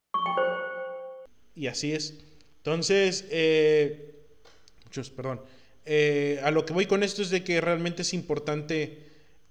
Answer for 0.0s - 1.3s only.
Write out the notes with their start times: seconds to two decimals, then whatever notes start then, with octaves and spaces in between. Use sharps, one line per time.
0.14 C#6
0.26 G5
0.37 C5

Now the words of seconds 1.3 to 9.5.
y así es. Entonces, eh, muchos, perdón. Eh, a lo que voy con esto es de que realmente es importante